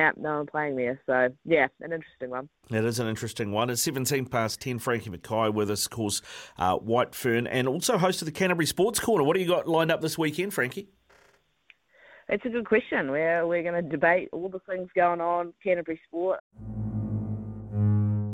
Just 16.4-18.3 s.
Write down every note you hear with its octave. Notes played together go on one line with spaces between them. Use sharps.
G#1 A2
G#2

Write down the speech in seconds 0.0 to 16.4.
out, no one playing there. So yeah, an interesting one. It is an interesting one. It's 17 past 10. Frankie Mackay with us, of course, uh, White Fern, and also host of the Canterbury Sports Corner. What do you got lined up this weekend, Frankie? It's a good question. We're we're going to debate all the things going on Canterbury Sport.